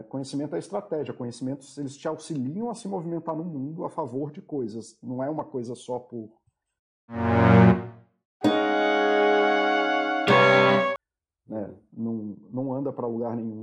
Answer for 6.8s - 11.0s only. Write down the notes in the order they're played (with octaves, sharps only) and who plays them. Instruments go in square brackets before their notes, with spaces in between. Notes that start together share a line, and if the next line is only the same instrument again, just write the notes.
[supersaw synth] F#2 A#2
[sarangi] G#3 [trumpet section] C#4 F5 F#5 [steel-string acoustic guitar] D#4
[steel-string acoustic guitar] C3 [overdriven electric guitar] G3 B4 [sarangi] C#5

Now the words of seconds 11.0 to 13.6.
Né? Não, não anda para lugar nenhum.